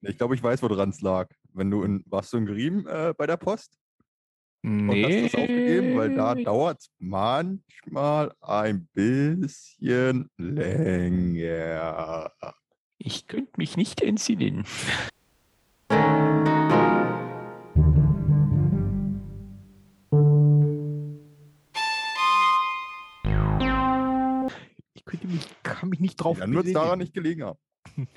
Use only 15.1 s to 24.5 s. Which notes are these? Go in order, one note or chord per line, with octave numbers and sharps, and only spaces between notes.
D3 D#3 A3 C#4
D#4 F#4
B2 F3 G#3 A#4
D#2 D3
D1 D2 D3 E3
G3
D3
G2 D3 F3
G1 G3
D3
A5
C6 D#6
G#1
C4